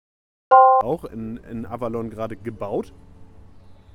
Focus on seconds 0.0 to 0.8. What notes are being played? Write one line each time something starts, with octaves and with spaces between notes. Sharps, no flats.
C5 G5 C6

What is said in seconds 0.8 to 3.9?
auch, in, in Avalon gerade gebaut.